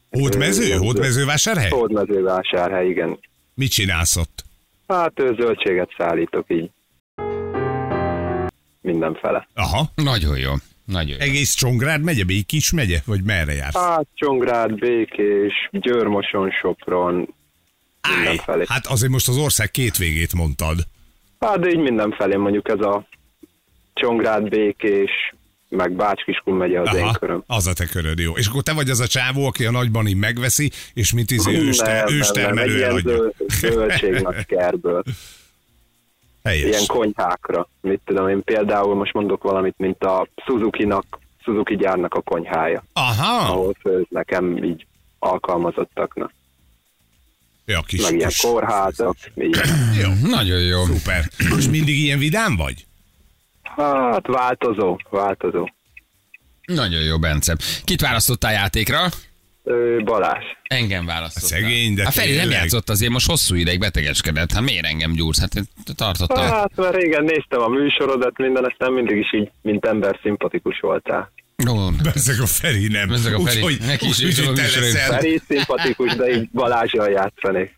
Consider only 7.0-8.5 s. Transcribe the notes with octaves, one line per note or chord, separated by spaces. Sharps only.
F#1 G#4
C3 G4
F2 G4
F#4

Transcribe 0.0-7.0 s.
Hódmező? Ö, Hódmezővásárhely? Hódmezővásárhely, igen. Mit csinálsz ott? Hát zöldséget szállítok így